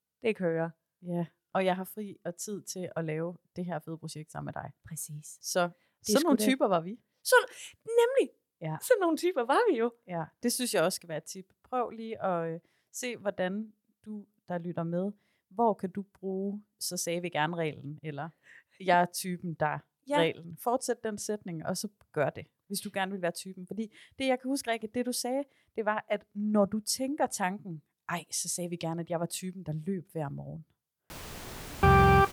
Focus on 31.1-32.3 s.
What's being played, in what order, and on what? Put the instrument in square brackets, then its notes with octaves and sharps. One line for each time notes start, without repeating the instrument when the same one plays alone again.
[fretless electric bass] C2 F2 [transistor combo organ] G4 D6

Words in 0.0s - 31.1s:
Det kører. Ja, og jeg har fri og tid til at lave det her fede projekt sammen med dig. Præcis. Så sådan nogle det. typer var vi. Så, nemlig. Ja. Sådan nogle typer var vi jo. Ja, det synes jeg også skal være et tip. Prøv lige at øh, se, hvordan du, der lytter med, hvor kan du bruge, så sagde vi gerne reglen, eller jeg er typen, der ja. reglen. Fortsæt den sætning, og så gør det, hvis du gerne vil være typen. Fordi det, jeg kan huske, Rikke, det du sagde, det var, at når du tænker tanken, ej, så sagde vi gerne, at jeg var typen, der løb hver morgen.